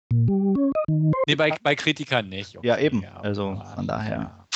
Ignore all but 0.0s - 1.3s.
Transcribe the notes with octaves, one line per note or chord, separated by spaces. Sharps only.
A#2
G3
C#4
D#5
D#3
C5